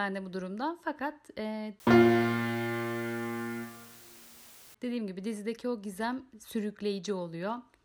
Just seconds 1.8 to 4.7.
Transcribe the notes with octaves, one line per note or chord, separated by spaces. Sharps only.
A#2 F4